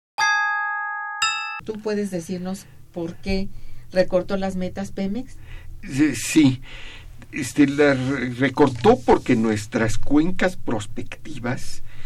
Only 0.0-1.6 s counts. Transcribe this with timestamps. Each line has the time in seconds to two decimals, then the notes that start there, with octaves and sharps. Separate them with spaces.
0.18 G#5 A5 D#6 G#6 C7
1.22 E6 A6 E7 F7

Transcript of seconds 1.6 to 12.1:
¿Tú puedes decirnos por qué recortó las metas Pemex? Sí, este, la recortó porque nuestras cuencas prospectivas,